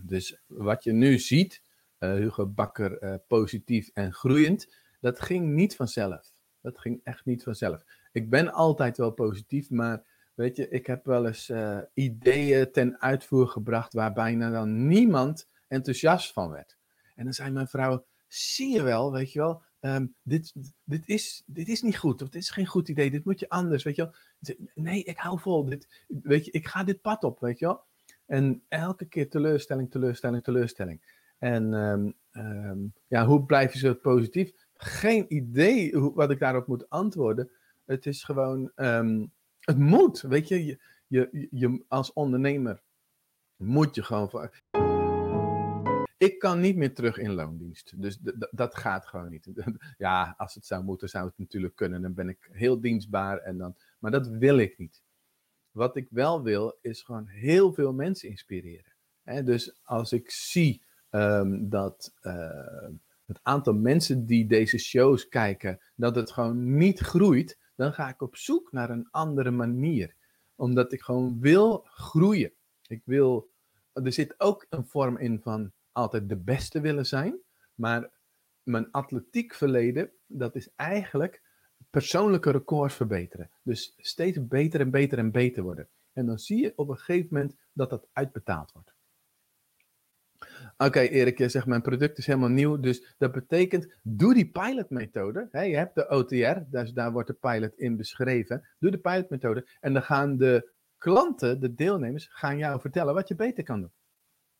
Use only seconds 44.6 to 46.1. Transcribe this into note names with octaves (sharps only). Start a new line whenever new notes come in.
F2 D3 G#3 G#4 G#5
G#2 E3 A3
D3 G#3 C4 B4 B5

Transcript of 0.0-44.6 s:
Dus wat je nu ziet, Hugo Bakker positief en groeiend, dat ging niet vanzelf. Dat ging echt niet vanzelf. Ik ben altijd wel positief, maar weet je, ik heb wel eens uh, ideeën ten uitvoer gebracht waar bijna dan niemand enthousiast van werd. En dan zei mijn vrouw, zie je wel, weet je wel, um, dit, dit, is, dit is niet goed, of dit is geen goed idee, dit moet je anders, weet je wel. Nee, ik hou vol, dit, weet je, ik ga dit pad op, weet je wel. En elke keer teleurstelling, teleurstelling, teleurstelling. En um, um, ja, hoe blijf je zo positief? Geen idee hoe, wat ik daarop moet antwoorden. Het is gewoon, um, het moet, weet je, je, je, je als ondernemer moet je gewoon.